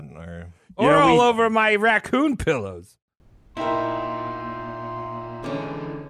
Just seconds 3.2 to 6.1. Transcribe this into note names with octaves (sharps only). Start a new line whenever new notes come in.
A#2 D#4 E4 A#4 E5 G5 C6
D3 E3 G#3 C#4